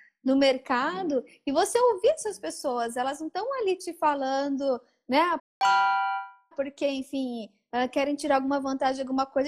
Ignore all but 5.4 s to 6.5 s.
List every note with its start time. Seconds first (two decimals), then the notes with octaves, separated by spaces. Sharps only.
5.61 G5 B5 F6